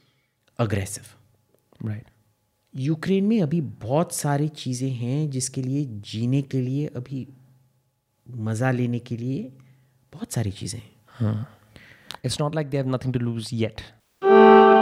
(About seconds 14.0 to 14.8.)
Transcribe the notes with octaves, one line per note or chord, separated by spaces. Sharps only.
A3 G4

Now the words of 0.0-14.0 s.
aggressive. Right. Ukraine में अभी बहुत सारी चीज़ें हैं जिसके लिए जीने के लिए अभी मज़ा लेने के लिए बहुत सारी चीज़ें हैं। It's not like they have nothing to lose yet